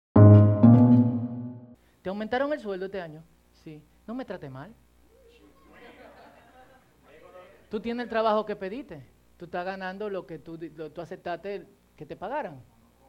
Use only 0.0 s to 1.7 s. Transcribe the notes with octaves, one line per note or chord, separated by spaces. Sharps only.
G#2
A#2
B2